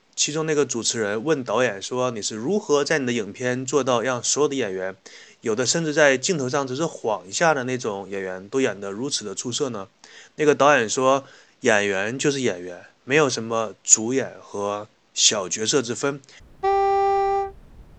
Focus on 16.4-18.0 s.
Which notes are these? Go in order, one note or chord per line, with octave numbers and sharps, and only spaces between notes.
G4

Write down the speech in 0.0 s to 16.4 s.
其中那个主持人问导演说：“你是如何在你的影片做到让所有的演员？”有的甚至在镜头上只是晃一下的那种演员都演得如此的出色呢。那个导演说：“演员就是演员，没有什么主演和小角色之分。